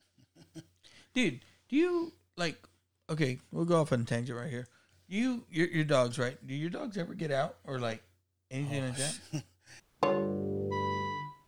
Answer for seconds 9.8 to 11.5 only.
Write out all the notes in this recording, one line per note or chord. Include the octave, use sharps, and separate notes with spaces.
D2 G2 D3 F4 C#5
B5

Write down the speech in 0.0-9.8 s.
Dude, do you like okay, we'll go off on a tangent right here. You your your dogs, right? Do your dogs ever get out or like anything like that?